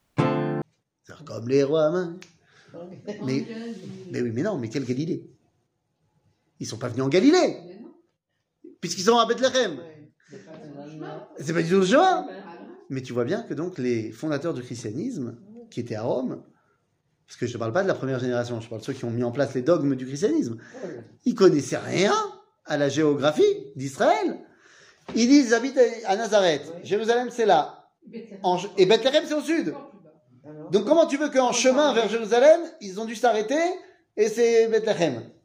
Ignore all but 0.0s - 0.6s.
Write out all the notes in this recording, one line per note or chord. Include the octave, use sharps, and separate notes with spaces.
D3 F3 A3 C4